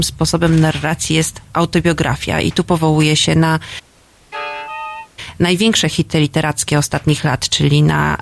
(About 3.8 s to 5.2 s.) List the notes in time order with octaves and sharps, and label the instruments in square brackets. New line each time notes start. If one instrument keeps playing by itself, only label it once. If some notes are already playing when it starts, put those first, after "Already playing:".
[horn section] D3 G#4 [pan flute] A5
[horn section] D#5